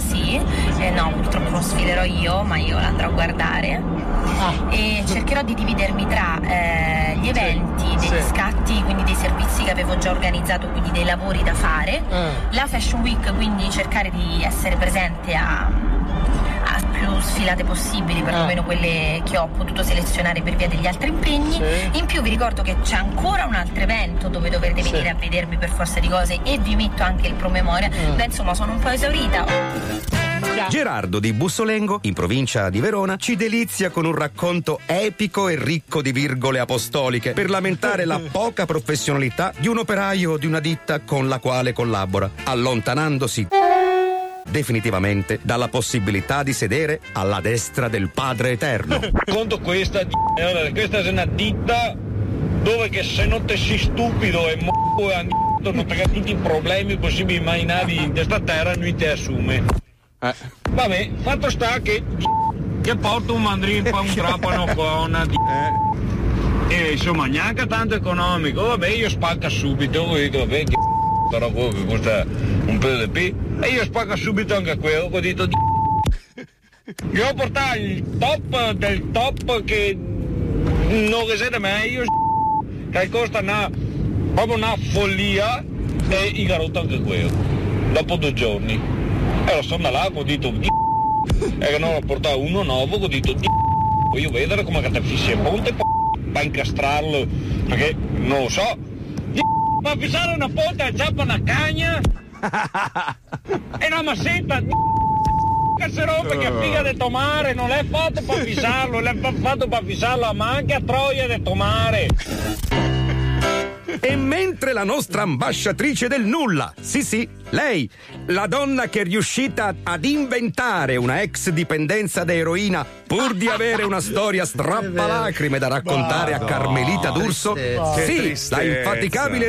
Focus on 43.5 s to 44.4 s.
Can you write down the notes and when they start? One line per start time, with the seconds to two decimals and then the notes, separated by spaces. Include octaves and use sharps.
43.53 G4
43.61 F4
43.69 F#4